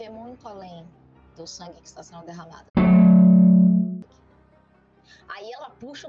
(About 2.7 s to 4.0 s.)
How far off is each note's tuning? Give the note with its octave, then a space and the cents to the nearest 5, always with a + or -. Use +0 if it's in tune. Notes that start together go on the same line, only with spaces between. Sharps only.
F#3 -30 A3 -20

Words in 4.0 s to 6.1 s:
aqui. Aí ela puxa